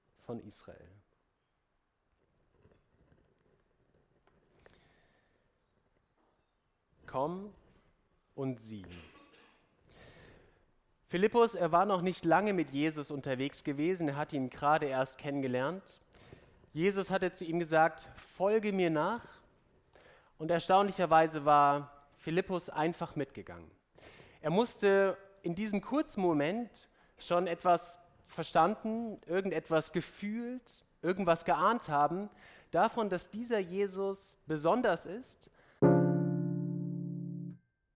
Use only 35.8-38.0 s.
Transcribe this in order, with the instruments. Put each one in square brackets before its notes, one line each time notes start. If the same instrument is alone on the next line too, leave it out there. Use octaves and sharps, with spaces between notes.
[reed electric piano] C#3 F3 D4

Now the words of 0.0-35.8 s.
von Israel. Komm und sieh. Philippus, er war noch nicht lange mit Jesus unterwegs gewesen, er hat ihn gerade erst kennengelernt. Jesus hatte zu ihm gesagt, folge mir nach. Und erstaunlicherweise war Philippus einfach mitgegangen. Er musste in diesem kurzen Moment schon etwas verstanden, irgendetwas gefühlt, irgendwas geahnt haben davon, dass dieser Jesus besonders ist